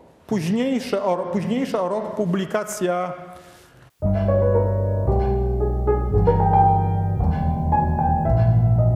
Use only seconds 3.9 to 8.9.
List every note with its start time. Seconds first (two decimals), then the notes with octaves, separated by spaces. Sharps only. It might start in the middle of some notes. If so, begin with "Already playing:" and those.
4.02 G1 G2 G3 D#5
4.15 E5
4.28 C#5
4.42 B4
4.55 A#4
5.07 B1 B2 G#3 G4
5.60 G#4
5.87 G#4
6.13 G1 G2 E3 G3 G#4
6.27 A#4
6.40 G5
6.53 G5
7.19 E1 D#2 C#3 G3
7.72 G#5
7.99 G5
8.25 A#1 G#2 E3 E5
8.78 D#5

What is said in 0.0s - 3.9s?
późniejsze o, późniejsza o rok publikacja